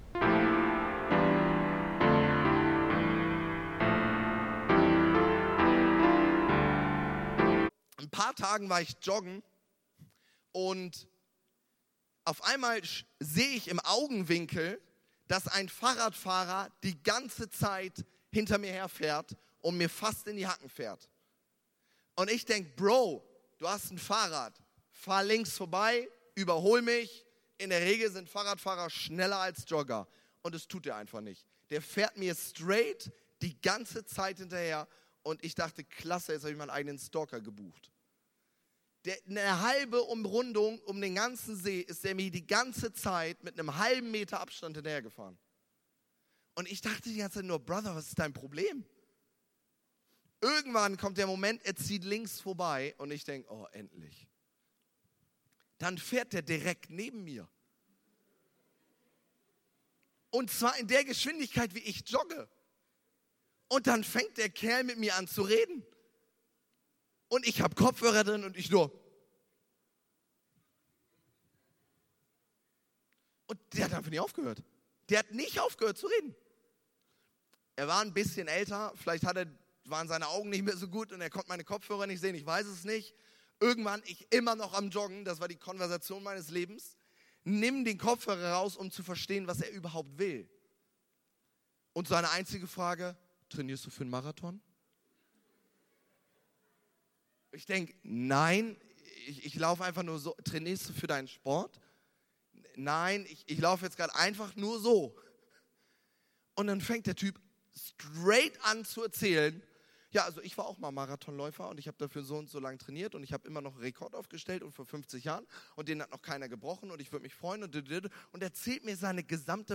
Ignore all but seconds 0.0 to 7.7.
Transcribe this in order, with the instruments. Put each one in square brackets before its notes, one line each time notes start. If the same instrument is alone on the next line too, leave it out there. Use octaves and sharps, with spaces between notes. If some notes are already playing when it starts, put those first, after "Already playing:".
[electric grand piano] F4
A#1 A#2 F3 A3 E4 G4
E2 E3 G3 D4 F4
F2 D3 A3 D4 F4
E4 G4
G2 E3 A3
A#1 A2 F3 A3
F2 E3 G3 E4 G4
F4 A4
E2 E3 G3 E4 G4
E4
D4 F4
D2 D3 G3
G2 F3 A3 E4 G4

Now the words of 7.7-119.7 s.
ein paar Tagen war ich joggen und auf einmal sehe ich im Augenwinkel, dass ein Fahrradfahrer die ganze Zeit hinter mir herfährt und mir fast in die Hacken fährt. Und ich denk, Bro, du hast ein Fahrrad, fahr links vorbei, überhol mich. In der Regel sind Fahrradfahrer schneller als Jogger. Und das tut er einfach nicht. Der fährt mir straight die ganze Zeit hinterher. Und ich dachte, klasse, jetzt habe ich meinen eigenen Stalker gebucht. Der, eine halbe Umrundung um den ganzen See ist der mir die ganze Zeit mit einem halben Meter Abstand hinterhergefahren. Und ich dachte die ganze Zeit nur, Brother, was ist dein Problem? Irgendwann kommt der Moment, er zieht links vorbei und ich denke, oh, endlich. Dann fährt der direkt neben mir. Und zwar in der Geschwindigkeit, wie ich jogge. Und dann fängt der Kerl mit mir an zu reden. Und ich habe Kopfhörer drin und ich nur. Und der hat einfach nicht aufgehört. Der hat nicht aufgehört zu reden. Er war ein bisschen älter, vielleicht hat er waren seine Augen nicht mehr so gut und er konnte meine Kopfhörer nicht sehen, ich weiß es nicht. Irgendwann, ich immer noch am Joggen, das war die Konversation meines Lebens, nimm den Kopfhörer raus, um zu verstehen, was er überhaupt will. Und seine einzige Frage, trainierst du für einen Marathon? Ich denke, nein, ich, ich laufe einfach nur so. Trainierst du für deinen Sport? Nein, ich, ich laufe jetzt gerade einfach nur so. Und dann fängt der Typ straight an zu erzählen, ja, also ich war auch mal Marathonläufer und ich habe dafür so und so lange trainiert und ich habe immer noch einen Rekord aufgestellt und vor 50 Jahren und den hat noch keiner gebrochen und ich würde mich freuen und und erzählt mir seine gesamte